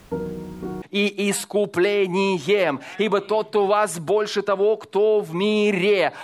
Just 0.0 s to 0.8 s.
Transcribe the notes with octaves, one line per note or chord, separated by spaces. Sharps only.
E2 D#3 F#3 A#4
D#3 F#3 F#4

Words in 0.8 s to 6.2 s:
и искуплением. Ибо тот, у вас больше того, кто в мире.